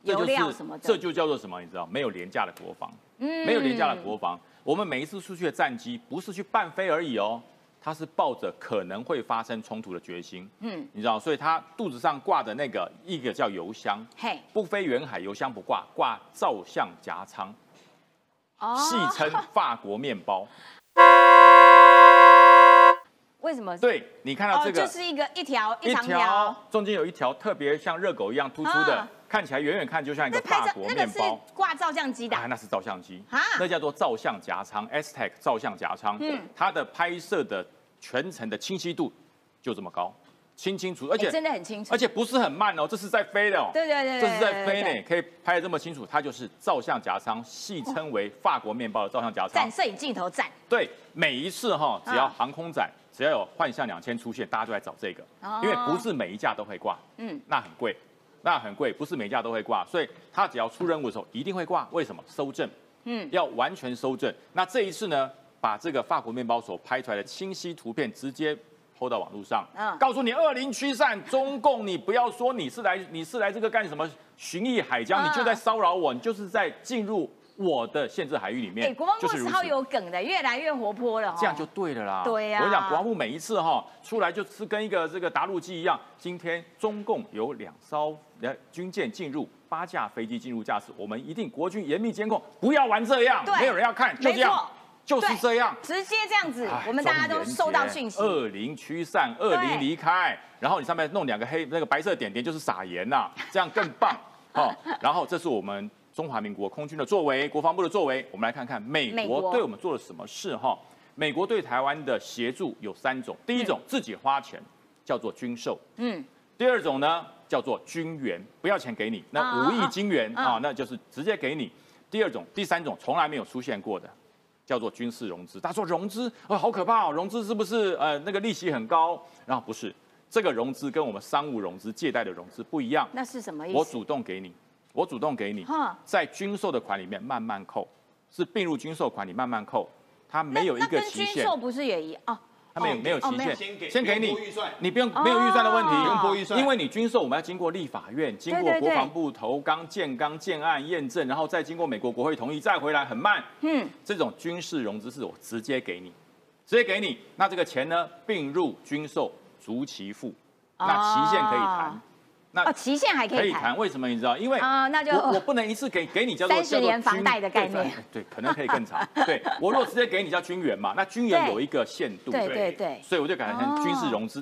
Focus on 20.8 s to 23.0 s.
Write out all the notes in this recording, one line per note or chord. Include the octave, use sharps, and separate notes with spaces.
F4 C5 C#5 B5